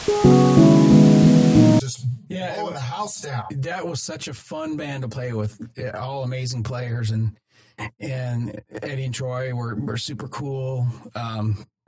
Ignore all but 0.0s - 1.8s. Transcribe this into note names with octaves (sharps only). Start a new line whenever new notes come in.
G#4
C#3 F#3 B3 F#4
D#3 G#3 C#4 E4
D#3 G#3 B3
E3 B3
A#2 F#3 A#3 D#4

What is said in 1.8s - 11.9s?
just Yeah, blowing was- the house down. that was such a fun band to play with. All amazing players, and and Eddie and Troy were were super cool. Um,